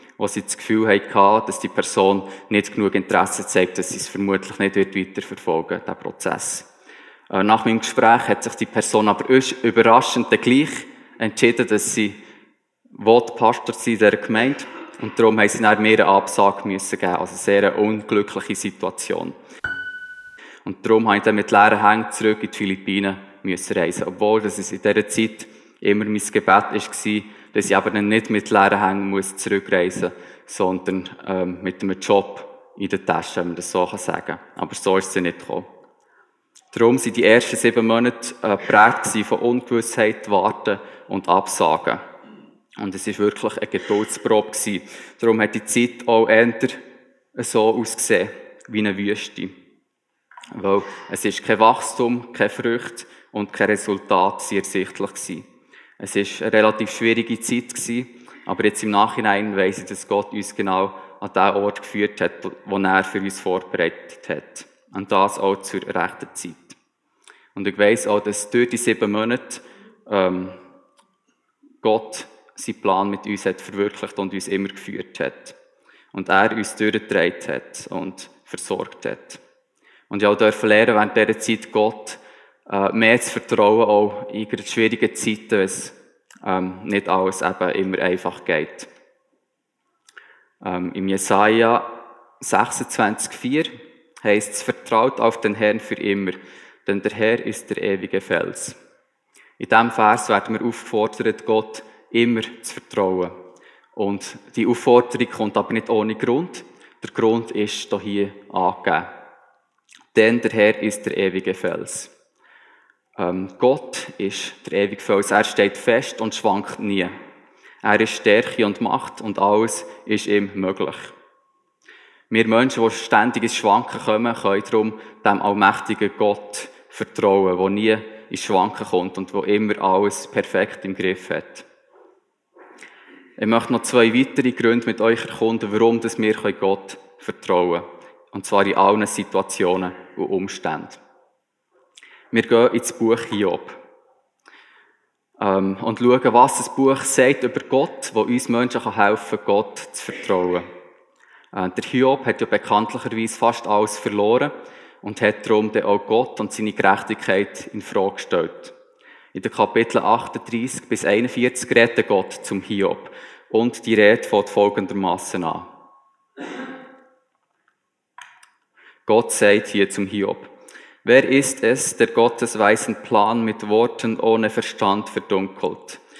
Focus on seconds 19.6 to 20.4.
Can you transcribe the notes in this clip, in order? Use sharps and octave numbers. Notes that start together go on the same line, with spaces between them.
F#6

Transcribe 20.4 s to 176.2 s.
Und darum habe ich dann mit leeren Hängen zurück in die Philippinen müssen reisen. Obwohl, dass es in dieser Zeit immer mein Gebet war, dass ich aber nicht mit leeren Hängen muss zurückreisen muss, sondern ähm, mit einem Job in der Tasche, wenn man das so sagen kann. Aber so ist es nicht gekommen. Darum sind die ersten sieben Monate äh, geprägt von Ungewissheit, Warten und Absagen. Und es ist wirklich eine Geduldsprobe gewesen. Darum hat die Zeit auch eher so ausgesehen, wie eine Wüste. Weil es ist kein Wachstum, keine Früchte und kein Resultat ersichtlich gewesen. Es ist eine relativ schwierige Zeit gewesen, aber jetzt im Nachhinein weiss ich, dass Gott uns genau an den Ort geführt hat, wo er für uns vorbereitet hat. Und das auch zur rechten Zeit. Und ich weiss auch, dass durch die sieben Monate ähm, Gott seinen Plan mit uns hat verwirklicht und uns immer geführt hat. Und er uns durchgetragen hat und versorgt hat. Und ich auch dürfen lernen, während dieser Zeit Gott äh, mehr zu vertrauen, auch in schwierigen Zeiten, wenn es ähm, nicht alles eben immer einfach geht. Ähm, Im Jesaja 26,4 heißt es, vertraut auf den Herrn für immer, denn der Herr ist der ewige Fels. In diesem Vers werden wir aufgefordert, Gott immer zu vertrauen. Und die Aufforderung kommt aber nicht ohne Grund. Der Grund ist hier angegeben. Denn der Herr ist der ewige Fels. Ähm, Gott ist der ewige Fels. Er steht fest und schwankt nie. Er ist Stärke und Macht und alles ist ihm möglich. Wir Menschen, die ständig ins Schwanken kommen, können darum dem allmächtigen Gott vertrauen, der nie ins Schwanken kommt und wo immer alles perfekt im Griff hat. Ich möchte noch zwei weitere Gründe mit euch erkunden, warum wir Gott vertrauen können. Und zwar in allen Situationen und Umständen. Wir gehen ins Buch Hiob. Ähm, und schauen, was das Buch sagt über Gott, wo uns Menschen helfen kann, Gott zu vertrauen. Äh, der Hiob hat ja bekanntlicherweise fast alles verloren und hat darum dann auch Gott und seine Gerechtigkeit in Frage gestellt. In den Kapiteln 38 bis 41 redet Gott zum Hiob und die Rede fängt folgendermaßen an. Gott sagt hier zum Hiob, Wer ist es, der Gottes weisen Plan mit Worten ohne Verstand verdunkelt?